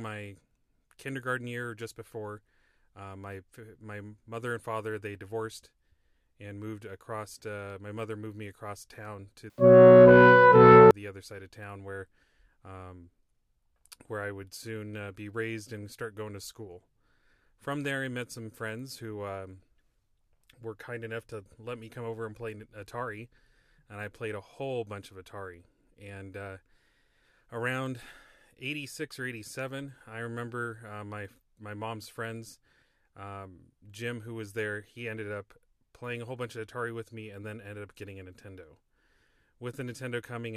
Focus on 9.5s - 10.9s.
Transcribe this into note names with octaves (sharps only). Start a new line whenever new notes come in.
B2 F#3 C#5
B4
B2 F#3 A4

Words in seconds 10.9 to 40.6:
the other side of town where um, where I would soon uh, be raised and start going to school. From there, I met some friends who um, were kind enough to let me come over and play Atari, and I played a whole bunch of Atari. And uh, around 86 or 87, I remember uh, my my mom's friends, um, Jim, who was there, he ended up playing a whole bunch of Atari with me, and then ended up getting a Nintendo. With the Nintendo coming